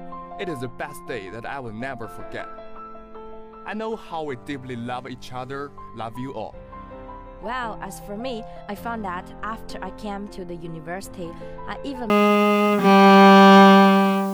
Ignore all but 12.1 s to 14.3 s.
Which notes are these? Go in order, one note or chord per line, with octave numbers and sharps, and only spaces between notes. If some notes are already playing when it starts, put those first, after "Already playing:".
Already playing: G#3
G3